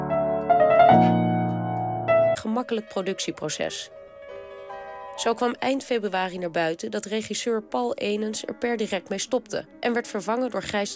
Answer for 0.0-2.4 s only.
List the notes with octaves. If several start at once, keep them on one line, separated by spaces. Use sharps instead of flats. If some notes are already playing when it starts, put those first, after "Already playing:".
Already playing: D2 D3 F#3
E5
F5
D#5
E5
F5
A#2 F3 A#3 D#4 F#5
E5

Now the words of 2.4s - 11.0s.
gemakkelijk productieproces. Zo kwam eind februari naar buiten dat regisseur Paul Enens er per direct mee stopte en werd vervangen door Gijs